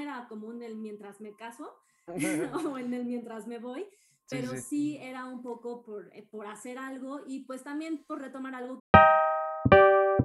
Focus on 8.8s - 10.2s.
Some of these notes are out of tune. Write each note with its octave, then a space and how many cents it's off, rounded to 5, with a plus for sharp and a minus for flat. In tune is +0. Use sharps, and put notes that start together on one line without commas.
D#5 +25 G5 +0 A#5 +0
G4 -15 D5 +0